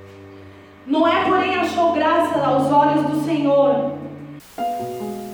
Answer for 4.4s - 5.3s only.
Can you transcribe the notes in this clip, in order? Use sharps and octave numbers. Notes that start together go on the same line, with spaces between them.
B3 F5
B2
G#3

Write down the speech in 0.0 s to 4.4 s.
Noé, porém, achou graça aos olhos do Senhor.